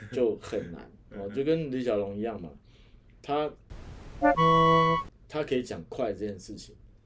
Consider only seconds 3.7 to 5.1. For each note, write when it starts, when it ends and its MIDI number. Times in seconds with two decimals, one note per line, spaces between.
4.22 4.31 62
4.22 4.35 73
4.22 4.31 77
4.36 4.94 52
4.36 4.98 83
4.36 4.98 85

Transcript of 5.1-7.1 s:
他可以讲快这件事情，